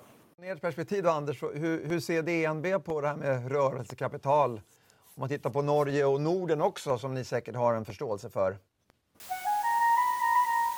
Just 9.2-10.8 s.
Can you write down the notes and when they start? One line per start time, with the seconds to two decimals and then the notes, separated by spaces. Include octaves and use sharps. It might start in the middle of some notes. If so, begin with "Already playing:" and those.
9.31 F#5
9.46 G#5
9.63 A#5
9.80 A#5
9.97 B5
10.21 A#5
10.35 B5
10.46 A#5